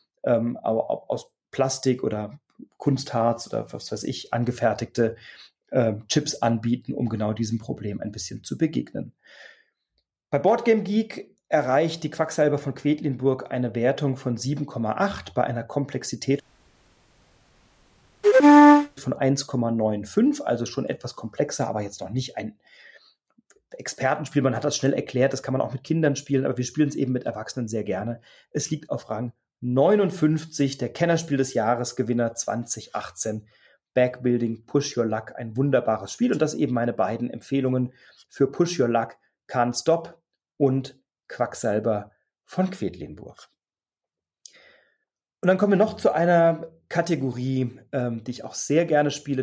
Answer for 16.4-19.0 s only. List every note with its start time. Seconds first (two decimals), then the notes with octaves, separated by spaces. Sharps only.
18.24 G#4
18.33 C5
18.42 D4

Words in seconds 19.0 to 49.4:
von 1,95, also schon etwas komplexer, aber jetzt noch nicht ein Expertenspiel. Man hat das schnell erklärt, das kann man auch mit Kindern spielen, aber wir spielen es eben mit Erwachsenen sehr gerne. Es liegt auf Rang 59, der Kennerspiel des Jahres Gewinner 2018 Backbuilding, Push Your Luck, ein wunderbares Spiel. Und das eben meine beiden Empfehlungen für Push Your Luck, Can't Stop und Quacksalber von Quedlinburg. Und dann kommen wir noch zu einer Kategorie, ähm, die ich auch sehr gerne spiele,